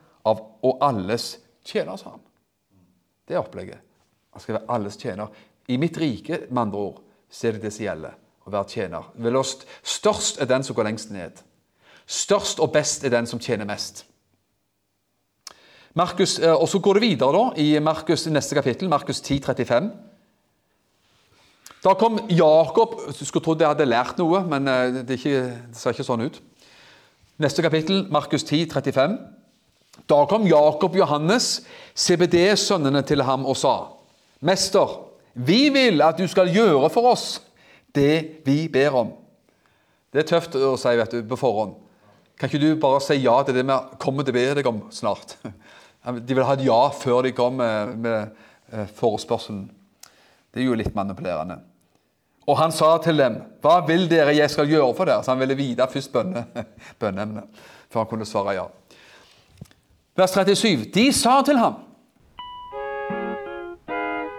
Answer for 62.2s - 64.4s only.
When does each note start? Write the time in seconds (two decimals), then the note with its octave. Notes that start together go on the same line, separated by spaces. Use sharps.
62.39 B5
62.73 G#4 C#5
63.10 G3 A#3 F4
63.46 F4
63.88 D#4 G#4 B4 F5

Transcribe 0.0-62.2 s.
av og alles tjener, sa han. Det er opplegget. Han skal være alles tjener. I mitt rike, med andre ord, så er det det som gjelder. Å være tjener. Størst er den som går lengst ned. Størst og best er den som tjener mest. Markus, eh, og Så går det videre da, i Markus neste kapittel, Markus 10, 35. Da kom Jakob Du skulle trodd jeg hadde lært noe, men eh, det, ikke, det, ser ikke sånn ut. Neste kapittel, Markus 10, 35. Da kom Jakob Johannes, CBD-sønnene til ham, og sa:" Mester, vi vil at du skal gjøre for oss det vi ber om. Det er tøft å si vet du, på forhånd. Kan ikke du bare si ja til det vi kommer til å be deg om snart? De vil ha et ja før de kommer med, med eh, forespørselen. Det er jo litt manipulerende. Og han sa til dem, 'Hva vil dere jeg skal gjøre for dere?' Så han ville vite først bønne, bønneemnet før han kunne svare ja. Vers 37. De sa til ham,